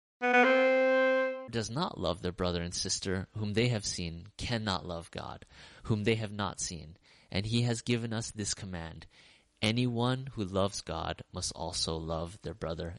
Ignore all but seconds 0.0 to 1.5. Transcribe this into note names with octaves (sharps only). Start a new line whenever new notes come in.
B3
B3
C4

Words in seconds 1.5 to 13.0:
does not love their brother and sister whom they have seen cannot love God, whom they have not seen. And he has given us this command. Anyone who loves God must also love their brother